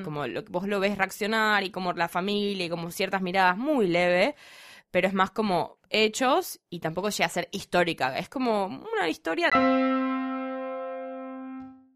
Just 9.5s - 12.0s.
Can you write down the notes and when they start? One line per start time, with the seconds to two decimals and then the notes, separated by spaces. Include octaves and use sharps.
9.52 C4 F5 E6 B6